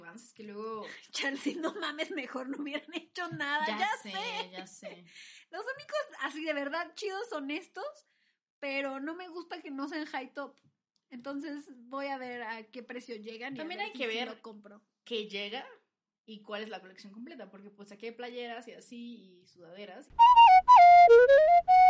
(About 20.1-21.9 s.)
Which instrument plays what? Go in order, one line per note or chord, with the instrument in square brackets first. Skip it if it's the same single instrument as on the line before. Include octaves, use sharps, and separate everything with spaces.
[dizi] A#5
B5
A#5
F#5
B5
F5
A#4
B4
C#5
D#5
F5
F#5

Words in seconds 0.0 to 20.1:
Vans es que luego... Chelsea, no mames, mejor no hubieran hecho nada. Ya, sé. ya sé. Los únicos, así de verdad, chidos son estos, pero no me gusta que no sean high top. Entonces voy a ver a qué precio llegan. Y a También ver hay si que ver- lo compro. que llega y cuál es la colección completa, porque pues aquí hay playeras y así y sudaderas